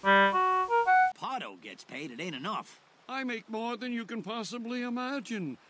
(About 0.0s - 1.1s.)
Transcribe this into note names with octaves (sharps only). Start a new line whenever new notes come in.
G3
F#4
A#4
F#5